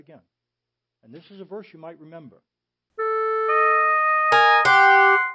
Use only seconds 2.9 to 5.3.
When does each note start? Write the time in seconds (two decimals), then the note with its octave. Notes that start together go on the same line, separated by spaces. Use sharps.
2.99 A4
3.49 D#5
4.32 A#4 G#5
4.65 G4 F#5 C6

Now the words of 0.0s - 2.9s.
again. And this is a verse you might remember.